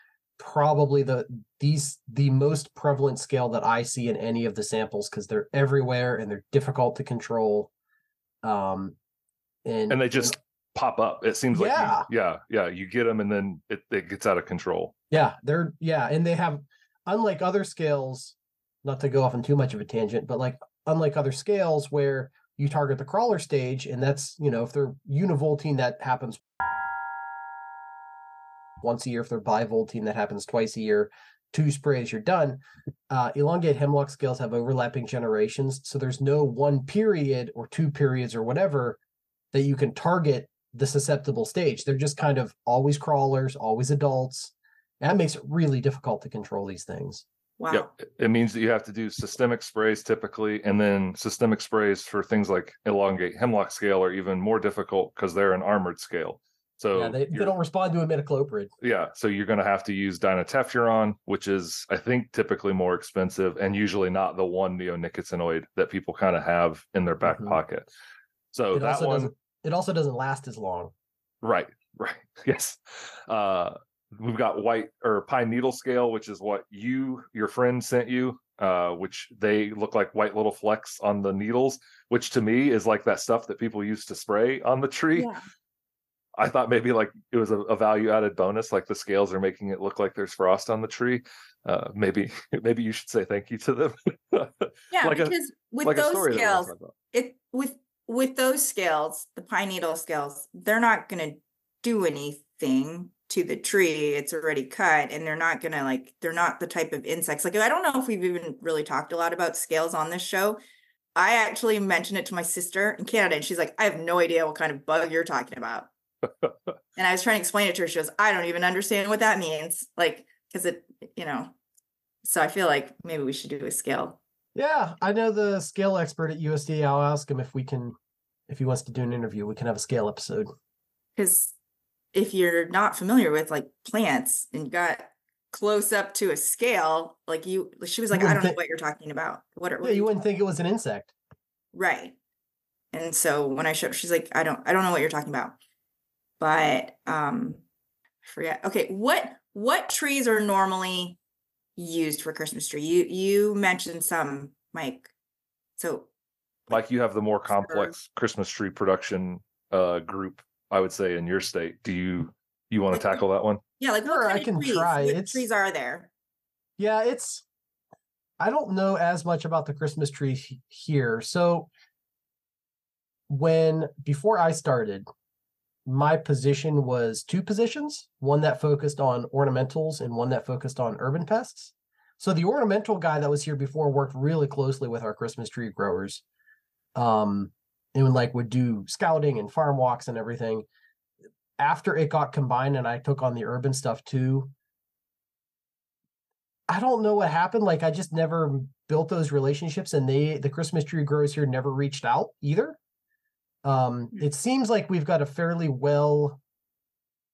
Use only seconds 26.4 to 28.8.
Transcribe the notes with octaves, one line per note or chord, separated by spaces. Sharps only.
G5 A#5 B5 F6 G#6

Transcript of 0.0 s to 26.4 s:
probably the these the most prevalent scale that I see in any of the samples because they're everywhere and they're difficult to control. Um, and And they just pop up. It seems like, you- Yeah. yeah, yeah, you get them and then it, it gets out of control. Yeah, they're yeah, and they have unlike other scales, not to go off on too much of a tangent, but like unlike other scales where you target the crawler stage, and that's you know if they're univoltine that happens